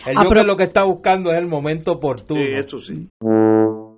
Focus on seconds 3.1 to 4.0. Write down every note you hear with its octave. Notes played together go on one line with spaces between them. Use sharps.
A2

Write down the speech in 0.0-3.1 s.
El Joker lo que está buscando es el momento oportuno. Sí, eso sí.